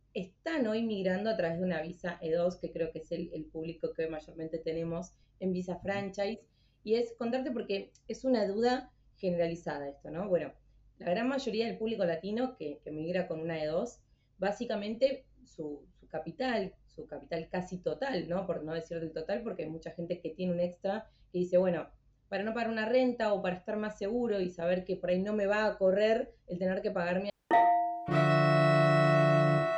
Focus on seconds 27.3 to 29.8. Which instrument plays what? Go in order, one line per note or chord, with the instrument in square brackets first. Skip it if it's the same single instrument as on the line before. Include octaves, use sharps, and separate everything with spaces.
[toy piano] E4 F5
[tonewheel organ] D3 F3 [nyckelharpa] F#4 E5